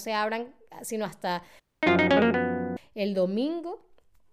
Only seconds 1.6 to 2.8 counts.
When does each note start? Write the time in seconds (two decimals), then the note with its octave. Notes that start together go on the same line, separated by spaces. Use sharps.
1.83 D#4
1.86 F#2 F3 F4
1.99 D#4
2.11 C#4
2.17 G#3
2.22 A#3
2.34 B3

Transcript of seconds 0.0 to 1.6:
se abran sino hasta